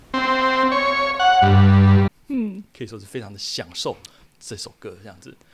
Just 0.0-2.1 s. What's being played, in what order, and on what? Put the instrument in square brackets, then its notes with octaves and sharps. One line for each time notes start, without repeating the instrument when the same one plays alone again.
[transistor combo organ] C4
C#5
F#5
G2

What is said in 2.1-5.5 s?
嗯，可以说是非常的享受这首歌这样子，